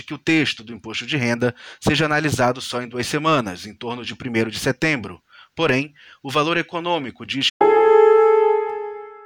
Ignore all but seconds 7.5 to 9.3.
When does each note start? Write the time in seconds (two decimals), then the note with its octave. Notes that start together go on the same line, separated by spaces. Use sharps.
7.61 G#4 A4